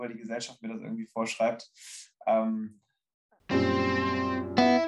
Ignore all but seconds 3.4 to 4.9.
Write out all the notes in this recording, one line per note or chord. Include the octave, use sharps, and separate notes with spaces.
F#2 A#2 G3 C4
B3 E4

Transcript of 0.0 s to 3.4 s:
weil die Gesellschaft mir das irgendwie vorschreibt. Ähm,